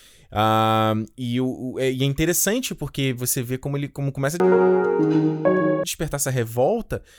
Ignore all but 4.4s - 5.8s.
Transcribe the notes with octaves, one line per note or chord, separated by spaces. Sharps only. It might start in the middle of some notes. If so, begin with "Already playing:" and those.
Already playing: F#3 F#4 G#4 A#4
A#4
D#3
D#3
F#3 C#5
D#3